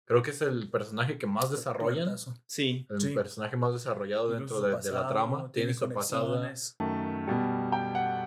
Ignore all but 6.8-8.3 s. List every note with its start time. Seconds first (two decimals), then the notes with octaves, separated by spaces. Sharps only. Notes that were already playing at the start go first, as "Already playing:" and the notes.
Already playing: F#2 D#3 A3 A5
7.27 B2 G3
7.72 G5
7.95 F#5